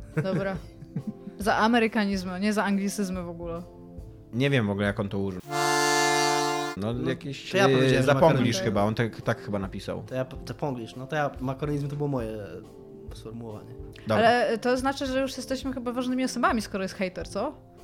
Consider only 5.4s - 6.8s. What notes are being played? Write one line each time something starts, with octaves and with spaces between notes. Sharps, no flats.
D3 F4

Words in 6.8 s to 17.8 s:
No, jakieś to ja zaponglisz chyba, on tak, tak chyba napisał. To ja, no to ja, makaronizm to było moje sformułowanie. Dobra. Ale to znaczy, że już jesteśmy chyba ważnymi osobami, skoro jest hater, co?